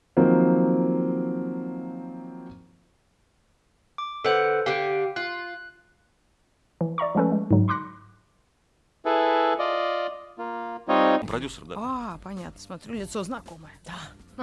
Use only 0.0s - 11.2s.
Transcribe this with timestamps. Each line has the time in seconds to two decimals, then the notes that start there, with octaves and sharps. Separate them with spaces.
0.17 D#3 F3 F#3 A#3 C4
3.98 D6
4.24 D3 A4 B4 C5 F#5
4.66 D3 G4 F5 G5
5.16 F4 F#6
6.81 E3
6.98 D5 E5 A#5 C#6
7.15 F3 G#3 A3 C#4 A4 B4
7.32 G#3
7.51 G#2 D3 F#3
7.68 B5 C6 D6 F#6 A#6 C#7
9.05 E4 G#4 A4 B4
9.59 F4 D5 D#5
10.38 A#3 F4
10.88 G3 C4 D#4 F4 C#5 D#5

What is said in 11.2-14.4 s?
Он продюсер, да. А, понятно, смотрю, лицо знакомое. Да.